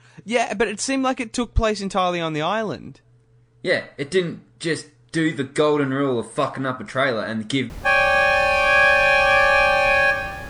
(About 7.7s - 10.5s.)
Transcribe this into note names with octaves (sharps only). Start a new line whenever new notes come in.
C#5 D5 G5 G#5